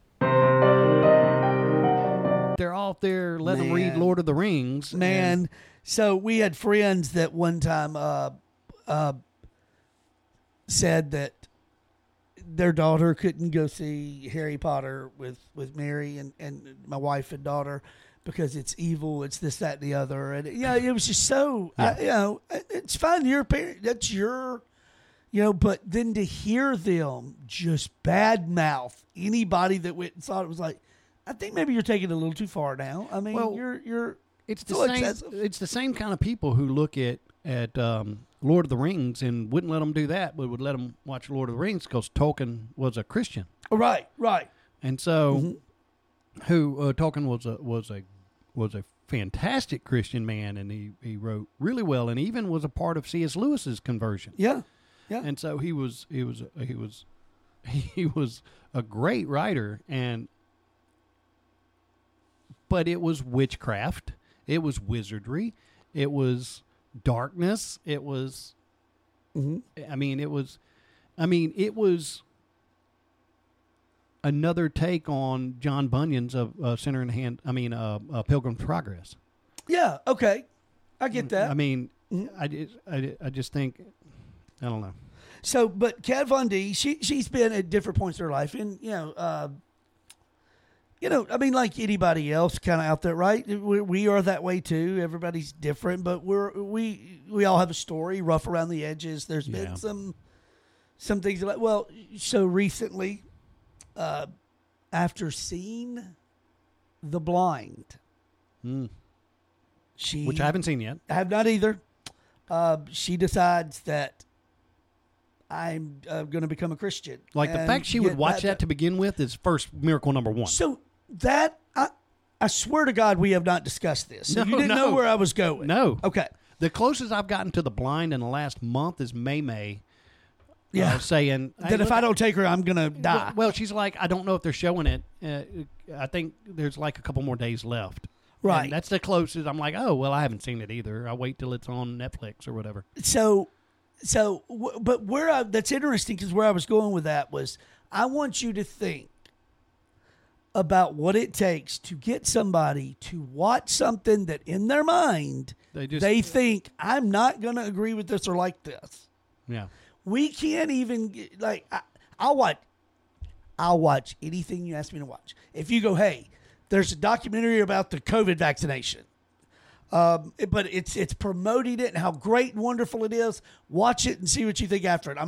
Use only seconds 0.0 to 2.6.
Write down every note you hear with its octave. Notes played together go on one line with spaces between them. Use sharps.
C3 C5
C3
G3 D5
D#3
C3 D#5
C3
G3 G5
D#3
C3 F#5
F#3 D5
C3 D5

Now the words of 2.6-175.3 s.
they're all out there let them read Lord of the Rings and- man. So we had friends that one time uh, uh, said that their daughter couldn't go see Harry Potter with, with Mary and, and my wife and daughter because it's evil. It's this, that, and the other. And yeah, it was just so. I, you know, it's fine. You're a parent. That's your. You know, but then to hear them just badmouth anybody that went and saw it was like, I think maybe you're taking it a little too far now. I mean, Well, you're you're it's the same excessive. it's the same kind of people who look at at um, Lord of the Rings and wouldn't let them do that but would let them watch Lord of the Rings because Tolkien was a Christian Right, right. And so, Mm-hmm. who uh, Tolkien was a was a was a fantastic Christian man, and he he wrote really well, and even was a part of C.S. Lewis's conversion. Yeah, yeah. And so he was he was he was he was a great writer, and but it was witchcraft, it was wizardry, it was darkness, it was. Mhm. I mean, it was. I mean, it was another take on John Bunyan's of uh, Center in Hand. I mean, uh, uh, Pilgrim's Progress. yeah, okay. I get that. I mean, Mhm. I, I, I just think I don't know. so, but Kat Von D, she she's been at different points in her life, and you know, uh, you know, I mean, like anybody else, kind of out there, right? We, we are that way too. Everybody's different, but we're we we all have a story, rough around the edges. There's Yeah. been some some things like well, so recently, uh, after seeing the blind, she which I haven't seen yet. I have not either. Uh, she decides that I'm uh, going to become a Christian. Like the fact she would watch that, to begin with is first miracle number one. So that I, I swear to God, we have not discussed this. So No, you didn't no. know where I was going. No. Okay. The closest I've gotten to the blind in the last month is May May. Yeah. uh, saying hey, that if I don't take her, I'm going to die. Well, well, she's like, I don't know if they're showing it. Uh, I think there's like a couple more days left. Right. And that's the closest. I'm like, oh well, I haven't seen it either. I'll wait till it's on Netflix or whatever. so, so, but where I, that's interesting because where I was going with that was I want you to think about what it takes to get somebody to watch something that in their mind They just they think I'm not going to agree with this or like this. yeah. We can't even get, like I, I'll watch. I'll watch anything you ask me to watch. If you go, hey, there's a documentary about the COVID vaccination, um, it- but it's it's promoting it and how great and wonderful it is. Watch it and see what you think after it. I'm